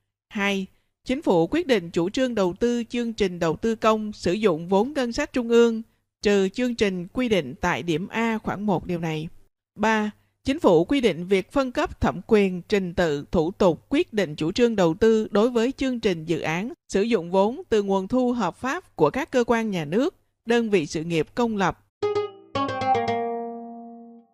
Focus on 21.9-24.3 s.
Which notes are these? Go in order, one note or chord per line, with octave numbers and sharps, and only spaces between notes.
G#4
G#4
C#4
C4
C4
A#3
A#3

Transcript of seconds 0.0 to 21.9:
2. Chính phủ quyết định chủ trương đầu tư chương trình đầu tư công sử dụng vốn ngân sách trung ương trừ chương trình quy định tại điểm A khoảng 1 điều này. 3. Chính phủ quy định việc phân cấp thẩm quyền, trình tự, thủ tục, quyết định chủ trương đầu tư đối với chương trình dự án, sử dụng vốn từ nguồn thu hợp pháp của các cơ quan nhà nước, đơn vị sự nghiệp công lập